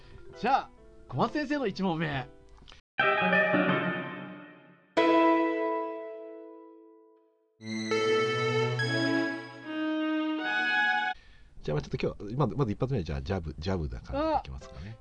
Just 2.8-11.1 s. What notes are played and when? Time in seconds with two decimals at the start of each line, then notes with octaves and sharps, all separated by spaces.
2.99 G4 D#5 E5 G5
3.18 F#3 G#5
3.33 D5 D#5
3.53 F#3 D4 F4
3.68 C#3 F3 A4 C5 D#5
4.97 E4 A4 B4 E5
7.59 A2 B6 C7
7.91 B2 A4
8.79 C#4 E4 G#6
9.64 D#4
10.41 F#5 G#5